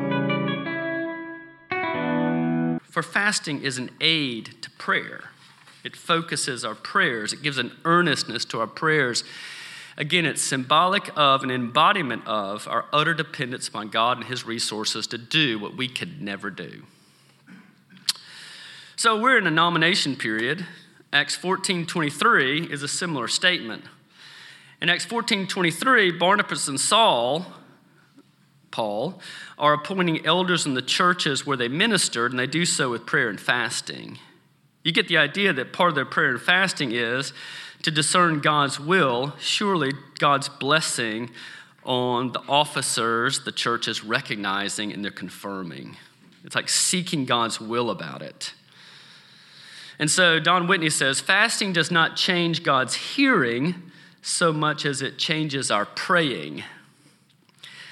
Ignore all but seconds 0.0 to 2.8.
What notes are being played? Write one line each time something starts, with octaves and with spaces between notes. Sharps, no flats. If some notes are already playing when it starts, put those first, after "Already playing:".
Already playing: C#3 E3 G3 C#4
B4
D5
C#5
E4
F#4
E4
E3 B3 D4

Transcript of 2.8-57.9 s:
For fasting is an aid to prayer, it focuses our prayers, it gives an earnestness to our prayers. Again, it's symbolic of an embodiment of our utter dependence upon God and His resources to do what we could never do. So we're in a nomination period. Acts 14:23 is a similar statement. In Acts 14:23, Barnabas and Saul, Paul, are appointing elders in the churches where they ministered, and they do so with prayer and fasting. You get the idea that part of their prayer and fasting is to discern God's will, surely God's blessing on the officers the church is recognizing and they're confirming. It's like seeking God's will about it. And so Don Whitney says fasting does not change God's hearing so much as it changes our praying.